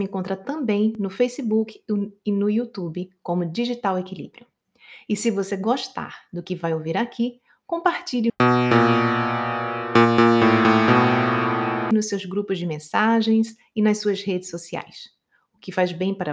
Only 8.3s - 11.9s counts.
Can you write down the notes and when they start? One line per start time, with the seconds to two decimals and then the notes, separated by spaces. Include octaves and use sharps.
8.40 B2
8.71 A#2
9.95 A#2
10.18 A#2
10.41 A2
10.65 A2
10.88 B2